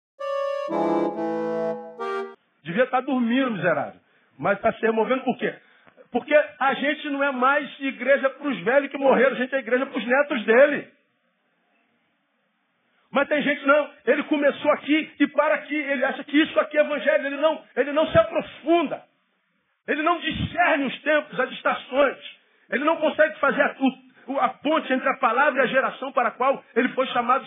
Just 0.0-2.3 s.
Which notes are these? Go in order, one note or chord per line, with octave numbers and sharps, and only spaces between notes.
C#5 D5
E3 F3 G#3 D4 E4
E3 A3
A#3 G4 A#4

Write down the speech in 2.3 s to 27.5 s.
Devia estar dormindo, miserável. Mas está se removendo por quê? Porque a gente não é mais igreja para os velhos que morreram, a gente é igreja para os netos dele. Mas tem gente não, ele começou aqui e para aqui, ele acha que isso aqui é evangelho, ele não, ele não se aprofunda. Ele não discerne os tempos, as estações. Ele não consegue fazer a, a ponte entre a palavra e a geração para a qual ele foi chamado a